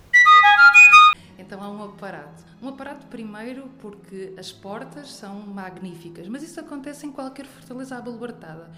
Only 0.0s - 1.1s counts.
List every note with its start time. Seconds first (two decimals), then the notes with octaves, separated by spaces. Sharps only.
0.14 B6
0.26 D#6
0.43 G#5
0.57 F6
0.74 D#7
0.92 D#6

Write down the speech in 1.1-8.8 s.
então há um aparato. Um aparato, primeiro, porque as portas são magníficas, mas isso acontece em qualquer fortaleza abaluartada.